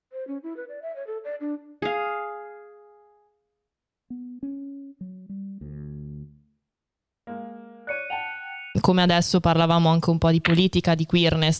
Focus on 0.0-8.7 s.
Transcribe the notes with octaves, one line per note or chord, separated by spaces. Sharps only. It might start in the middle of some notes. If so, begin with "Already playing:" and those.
C5
C#4
E4
B4
D5
E5
C#5
A4
D5
D4
G#4 F5
B3
C#4
F#3
G3
D2
G#3 A#3
C#5 D5 F#6 C#7 D#7
F#5 G5 A5 F7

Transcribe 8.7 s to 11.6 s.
mh, come adesso parlavamo anche un po' di politica, di queerness,